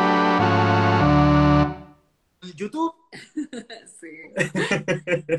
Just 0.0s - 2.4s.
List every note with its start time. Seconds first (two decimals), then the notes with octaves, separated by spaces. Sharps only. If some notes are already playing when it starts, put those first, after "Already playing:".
Already playing: F#3 A3 D4 G4 B4
0.39 G#2 F3 A3 C#4 F#4
1.01 D2 D3 F#3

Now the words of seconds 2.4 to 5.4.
el YouTube. Sí.